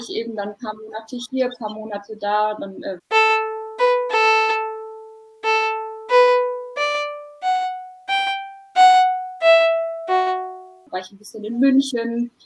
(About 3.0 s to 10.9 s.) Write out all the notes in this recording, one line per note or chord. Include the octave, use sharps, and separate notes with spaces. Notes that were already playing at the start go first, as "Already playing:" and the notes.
A4
B4
A4
A4
B4
D5
F#5
G5
F#5
E5
F#4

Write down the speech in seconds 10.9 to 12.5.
war ich ein bisschen in München,